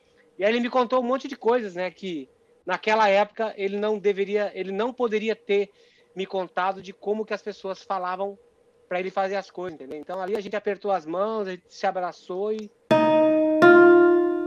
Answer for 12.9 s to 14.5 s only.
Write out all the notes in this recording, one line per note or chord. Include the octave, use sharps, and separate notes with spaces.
D#4
F4